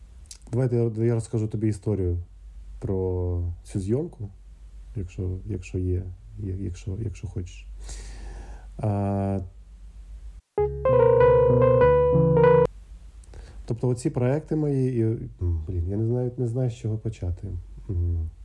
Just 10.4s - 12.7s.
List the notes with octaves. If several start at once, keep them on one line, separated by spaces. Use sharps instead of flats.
C#2 G#4
C5
B2 B4
A#4
C#2 B4
B2
C5
D2 B4
C#3 E3
A#4
B4